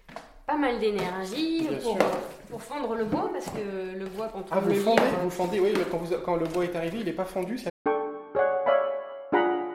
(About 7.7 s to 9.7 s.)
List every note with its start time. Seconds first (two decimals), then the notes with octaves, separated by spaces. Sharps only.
7.86 D4 A4 G5 C#6
8.35 G#4 C#5 D5 F#5
8.66 C#5 D5 E5 F5 G#5 B5
9.32 D4 F4 G#4 F#5 A#5 B5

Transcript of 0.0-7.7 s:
pas mal d'énergie pour, fendre le bois parce que le bois quand on Ah, vous le fendez, livre- vous fendez, oui, quand, vous- quand le bois est arrivé, il n'est pas fondu, c'est